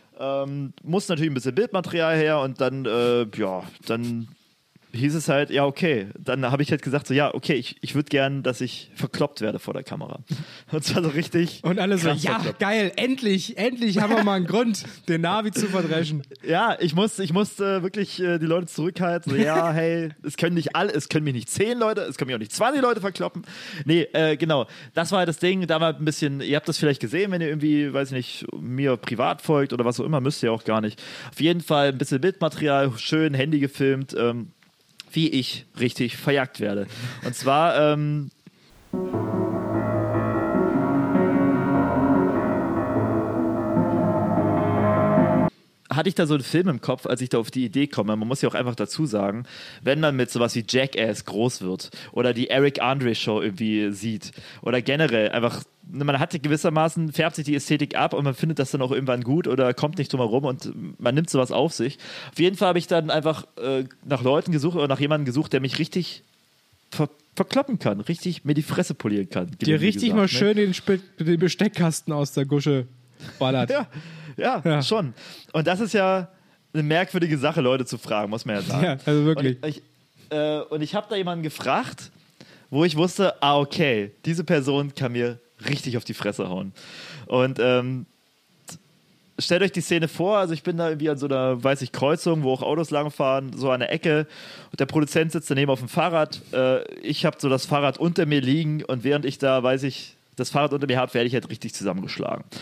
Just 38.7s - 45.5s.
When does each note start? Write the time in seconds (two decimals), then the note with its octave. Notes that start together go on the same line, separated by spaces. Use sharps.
38.93 F#3
39.13 A2
39.33 F#3
39.53 A1
39.74 A1
39.93 A1
40.14 A1
40.34 A1
40.55 F#3
40.74 C#3
40.95 C#3
41.15 F#3
41.35 F#3
41.55 C#3
41.75 F1
41.95 F2
42.15 F#3
42.35 A1
42.55 A1
42.76 A1
42.96 A2
43.16 A2
43.36 B3
43.56 A1
43.77 F3
43.96 G#1
44.17 G#1
44.37 G#2
44.57 G#2
44.77 G#1
44.97 G#1
45.17 F3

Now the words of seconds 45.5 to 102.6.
hatte ich da so einen Film im Kopf, als ich da auf die Idee komme. Man muss ja auch einfach dazu sagen, wenn man mit sowas wie Jackass groß wird oder die Eric Andre Show irgendwie sieht oder generell einfach, man hat gewissermaßen, färbt sich die Ästhetik ab und man findet das dann auch irgendwann gut oder kommt nicht drum herum und man nimmt sowas auf sich. Auf jeden Fall habe ich dann einfach äh, nach Leuten gesucht oder nach jemandem gesucht, der mich richtig ver verkloppen kann, richtig mir die Fresse polieren kann. Dir richtig gesagt, mal ne? schön den, den Besteckkasten aus der Gusche ballert. Ja, ja, Ja. schon. Und das ist ja eine merkwürdige Sache, Leute zu fragen, muss man ja sagen. Ja, also wirklich. Und ich, äh, und ich habe da jemanden gefragt, wo ich wusste, ah, okay, diese Person kann mir richtig auf die Fresse hauen. Und ähm, stellt euch die Szene vor, also ich bin da irgendwie an so einer, weiß ich, Kreuzung, wo auch Autos langfahren, so an der Ecke und der Produzent sitzt daneben auf dem Fahrrad. Äh, ich habe so das Fahrrad unter mir liegen und während ich da, weiß ich, das Fahrrad unter mir habe, werde ich halt richtig zusammengeschlagen.